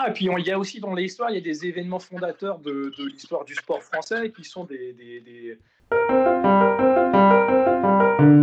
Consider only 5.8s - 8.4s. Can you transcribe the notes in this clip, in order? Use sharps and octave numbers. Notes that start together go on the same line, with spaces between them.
A#4
C4
F4
G3
A#4
C4
F4
G3
A#4
C4
F4
G3
A#4
D3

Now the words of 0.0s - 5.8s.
Et puis, il y a aussi dans l'histoire, il y a des événements fondateurs de, de l'histoire du sport français qui sont des, des, des,